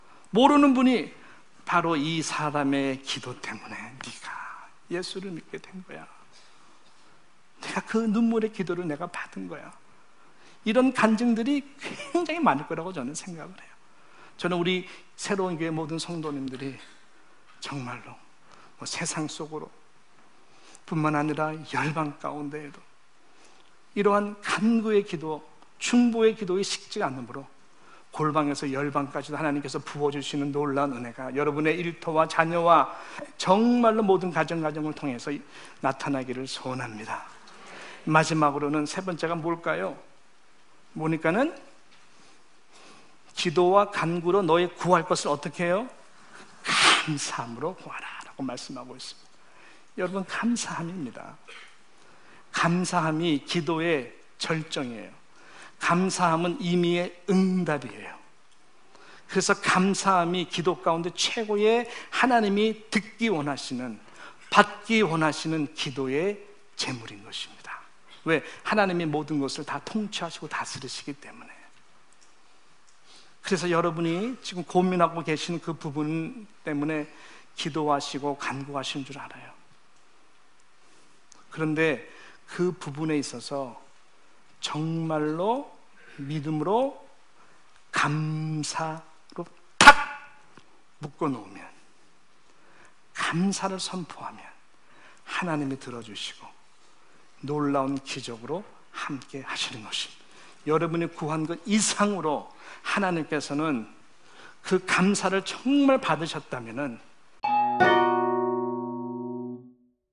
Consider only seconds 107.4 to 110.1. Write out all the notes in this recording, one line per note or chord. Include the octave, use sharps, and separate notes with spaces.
B2 G#5 A5
F4 F#4 D5 D#5 A#5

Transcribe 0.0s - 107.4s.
모르는 분이 바로 이 사람의 기도 때문에 네가 예수를 믿게 된 거야. 내가 그 눈물의 기도를 내가 받은 거야. 이런 간증들이 굉장히 많을 거라고 저는 생각을 해요. 저는 우리 새로운 교회 모든 성도님들이 정말로 뭐 세상 속으로 뿐만 아니라 열방 가운데에도 이러한 간구의 기도, 중보의 기도에 식지 않으므로 골방에서 열방까지도 하나님께서 부어주시는 놀라운 은혜가 여러분의 일터와 자녀와 정말로 모든 가정가정을 통해서 나타나기를 소원합니다. 마지막으로는 세 번째가 뭘까요? 보니까는 기도와 간구로 너의 구할 것을 어떻게 해요? 감사함으로 구하라 라고 말씀하고 있습니다. 여러분 감사함입니다. 감사함이 기도의 절정이에요. 감사함은 임의의 응답이에요. 그래서 감사함이 기도 가운데 최고의 하나님이 듣기 원하시는, 받기 원하시는 기도의 제물인 것입니다. 왜? 하나님이 모든 것을 다 통치하시고 다스리시기 때문에. 그래서 여러분이 지금 고민하고 계신 그 부분 때문에 기도하시고 간구하시는 줄 알아요. 그런데 그 부분에 있어서 정말로 믿음으로 감사로 탁 묶어 놓으면 감사를 선포하면 하나님이 들어주시고 놀라운 기적으로 함께 하시는 것입니다. 여러분이 구한 것 이상으로 하나님께서는 그 감사를 정말 받으셨다면